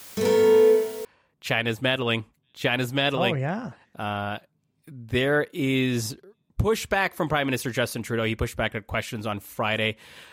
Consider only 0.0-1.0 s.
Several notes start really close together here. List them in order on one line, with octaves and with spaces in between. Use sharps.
A3 B3 A#4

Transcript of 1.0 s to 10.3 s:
China's meddling. China's meddling. Oh yeah. Uh, there is pushback from Prime Minister Justin Trudeau. He pushed back at questions on Friday